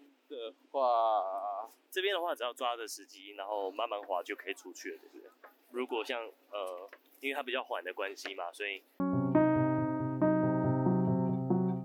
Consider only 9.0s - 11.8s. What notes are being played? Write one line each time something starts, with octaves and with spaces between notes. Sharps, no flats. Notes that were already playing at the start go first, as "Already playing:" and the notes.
Already playing: F#3 C#4
C3
C3 D#4
C3
C3
C3
F#3 D#4
C3
C3
F#3
C3
C3
F#3